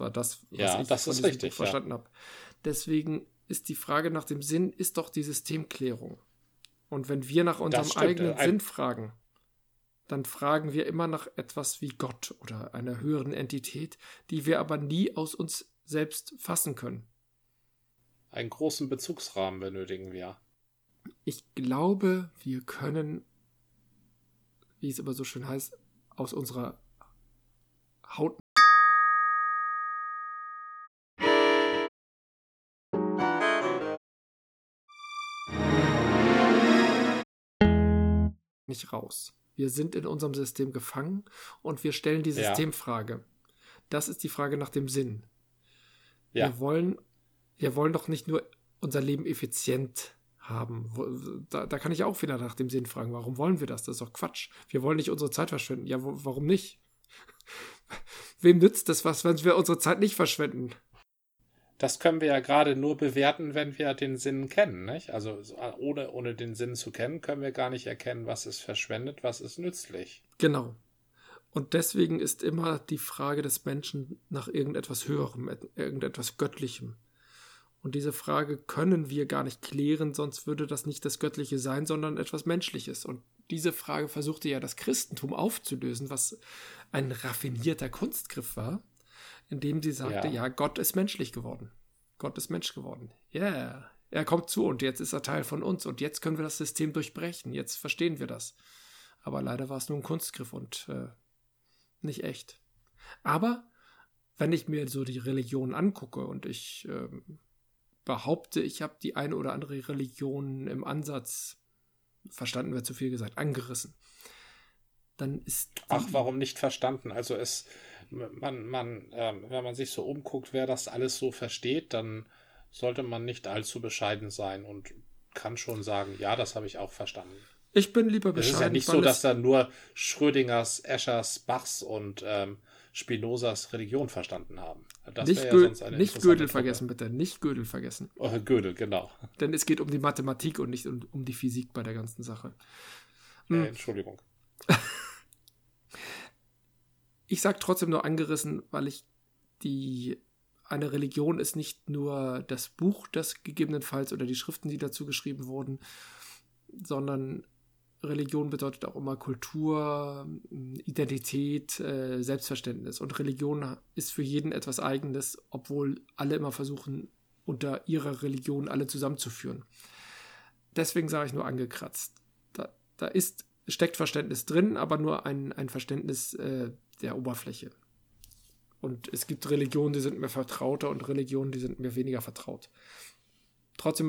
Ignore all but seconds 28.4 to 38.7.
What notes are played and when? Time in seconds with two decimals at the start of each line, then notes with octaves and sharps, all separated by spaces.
28.56 D#6 G#6 A#6 C#7
31.19 D4 E4 G#4 A#4 D5
32.93 F#3 G#3 D#4
33.19 E3 D4 F4 F#5 A#5
33.40 G#3 A3
33.61 C3 E3 F#3
33.80 G#2 D#3
34.88 D6
35.46 E2 A#2 D3 G#3 D#4 A#6
35.94 A3 A#3 C4 F4 F#4
36.45 A#3 D#4 E5 G#6 A#6 D#7
36.82 B3
37.61 E2 G#3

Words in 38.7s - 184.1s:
nicht raus. Wir sind in unserem System gefangen und wir stellen die Systemfrage. Ja. Das ist die Frage nach dem Sinn. Ja. Wir wollen, wir wollen doch nicht nur unser Leben effizient haben. Da, da, kann ich auch wieder nach dem Sinn fragen. Warum wollen wir das? Das ist doch Quatsch. Wir wollen nicht unsere Zeit verschwenden. Ja, wo, warum nicht? Wem nützt das was, wenn wir unsere Zeit nicht verschwenden? Das können wir ja gerade nur bewerten, wenn wir den Sinn kennen. Nicht? Also ohne, ohne den Sinn zu kennen, können wir gar nicht erkennen, was ist verschwendet, was ist nützlich. Genau. Und deswegen ist immer die Frage des Menschen nach irgendetwas Höherem, irgendetwas Göttlichem. Und diese Frage können wir gar nicht klären, sonst würde das nicht das Göttliche sein, sondern etwas Menschliches. Und diese Frage versuchte ja das Christentum aufzulösen, was ein raffinierter Kunstgriff war, indem sie sagte, ja, ja Gott ist menschlich geworden. Gott ist Mensch geworden. Ja, yeah. er kommt zu und jetzt ist er Teil von uns und jetzt können wir das System durchbrechen. Jetzt verstehen wir das. Aber leider war es nur ein Kunstgriff und äh, nicht echt. Aber wenn ich mir so die Religion angucke und ich ähm, behaupte, ich habe die eine oder andere Religion im Ansatz, verstanden wird zu viel gesagt, angerissen, dann ist. Ach, warum nicht verstanden? Also es, man, man, äh, wenn man sich so umguckt, wer das alles so versteht, dann sollte man nicht allzu bescheiden sein und kann schon sagen, ja, das habe ich auch verstanden. Ich bin lieber bescheiden. Es ist ja nicht so, dass da nur Schrödingers, Eschers, Bachs und ähm, Spinozas Religion verstanden haben. Das nicht, ja sonst eine nicht Gödel vergessen, bitte. Nicht Gödel vergessen. Oh, Gödel, genau. Denn es geht um die Mathematik und nicht um, um die Physik bei der ganzen Sache. Hm. Äh, Entschuldigung. ich sage trotzdem nur angerissen, weil ich die eine Religion ist nicht nur das Buch, das gegebenenfalls oder die Schriften, die dazu geschrieben wurden, sondern Religion bedeutet auch immer Kultur, Identität, äh, Selbstverständnis. Und Religion ist für jeden etwas Eigenes, obwohl alle immer versuchen, unter ihrer Religion alle zusammenzuführen. Deswegen sage ich nur angekratzt. Da, da ist, steckt Verständnis drin, aber nur ein, ein Verständnis äh, der Oberfläche. Und es gibt Religionen, die sind mir vertrauter und Religionen, die sind mir weniger vertraut. Trotzdem